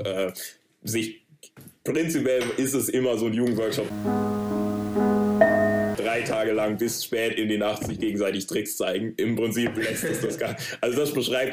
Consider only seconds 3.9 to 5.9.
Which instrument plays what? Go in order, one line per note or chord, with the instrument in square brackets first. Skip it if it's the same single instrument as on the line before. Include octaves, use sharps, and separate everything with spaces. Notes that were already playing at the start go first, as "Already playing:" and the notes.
Already playing: [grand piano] G#2
G#3 B3
G#2
G#3 B3
[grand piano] G#2 [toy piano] E5